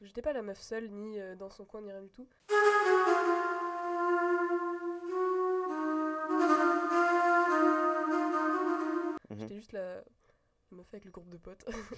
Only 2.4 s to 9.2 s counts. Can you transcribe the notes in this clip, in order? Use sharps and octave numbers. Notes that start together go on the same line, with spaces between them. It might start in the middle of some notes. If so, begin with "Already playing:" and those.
G#4
G#4
F#4
F4
F4
F#4
D#4
F#4
F4
D#4
F4
F4
D#4
F4
D#4
F#4
F4
D#4
F4